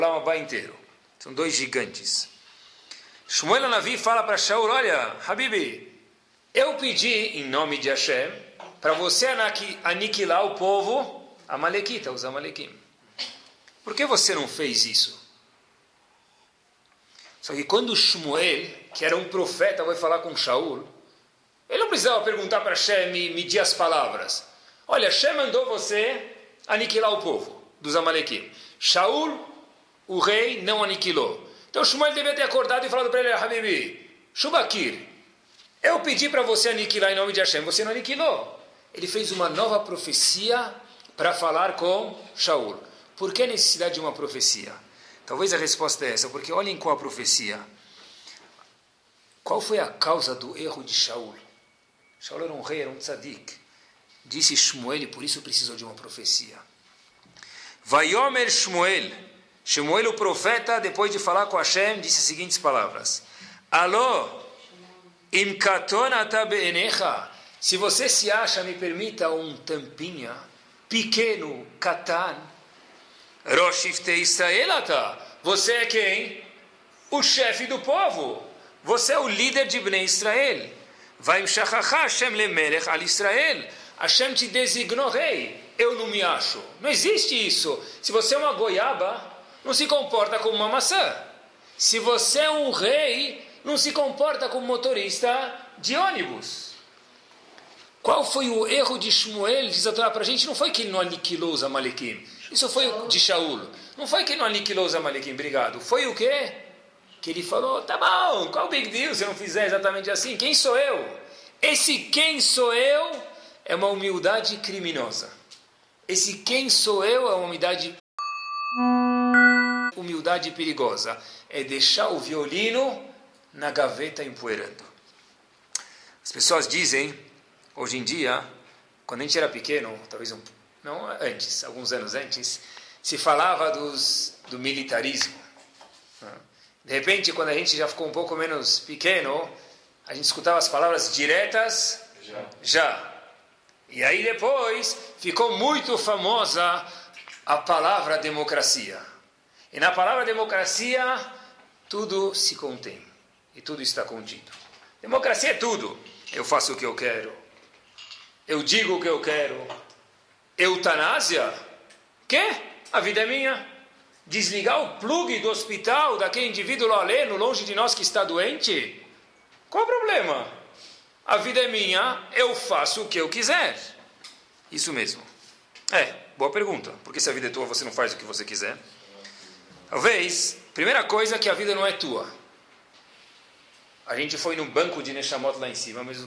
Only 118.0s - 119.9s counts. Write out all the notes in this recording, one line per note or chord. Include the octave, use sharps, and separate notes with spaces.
D6
B3
F#6 B6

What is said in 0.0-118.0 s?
Lamabá inteiro. São dois gigantes. Shmuel Hanavi fala para Shaul, olha, Habibi, eu pedi em nome de Hashem para você aniquilar o povo Amalequita, os Amalequim. Por que você não fez isso? Só que quando Shmuel, que era um profeta, vai falar com Shaul, ele não precisava perguntar para Hashem e medir as palavras. Olha, Hashem mandou você aniquilar o povo dos Amalequim. Shaul, o rei, não aniquilou. Então Shmuel devia ter acordado e falado para ele, Habibi, Shubakir, eu pedi para você aniquilar em nome de Hashem, você não aniquilou. Ele fez uma nova profecia para falar com Shaul. Por que a necessidade de uma profecia? Talvez a resposta é essa, porque olhem qual a profecia. Qual foi a causa do erro de Shaul? Shaul era um rei, era um tzadik. Disse Shmuel, e por isso precisou de uma profecia. Vayomer Shmuel. Shmuel, o profeta, depois de falar com Hashem, disse as seguintes palavras: Alô, imkatona tabenecha. Se você se acha, me permita um tampinha, pequeno, katan, Roshifte Israelata. Você é quem? O chefe do povo. Você é o líder de Bnei Israel. Vai Hashem lemelech al Israel. Hashem te designou rei. Eu não me acho. Não existe isso. Se você é uma goiaba, não se comporta como uma maçã. Se você é um rei, não se comporta como motorista de ônibus. Qual foi o erro de Shmuel, diz a Torá para a gente? Não foi que ele não aniquilou os Amalequim. Isso foi de Shaul. Não foi que ele não aniquilou os Amalequim, obrigado. Foi o quê? Que ele falou, tá bom, qual o big deal se eu não fizer exatamente assim? Quem sou eu? Esse quem sou eu é uma humildade criminosa. Esse quem sou eu é uma humildade,